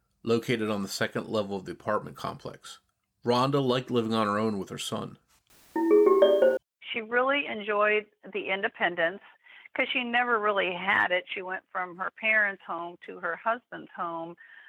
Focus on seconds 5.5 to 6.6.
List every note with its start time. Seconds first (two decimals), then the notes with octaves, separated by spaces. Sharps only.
5.76 E4
5.91 G#4
6.06 G4
6.22 D5
6.42 C5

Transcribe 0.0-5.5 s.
located on the second level of the apartment complex. Rhonda liked living on her own with her son.